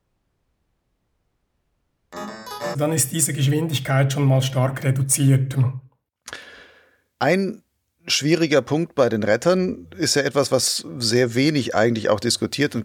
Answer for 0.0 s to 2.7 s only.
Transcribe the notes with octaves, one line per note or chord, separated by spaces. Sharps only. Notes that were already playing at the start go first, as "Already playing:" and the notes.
F2 G#3
A2
G#4 B4
A#2 D3 E3 F#3 D4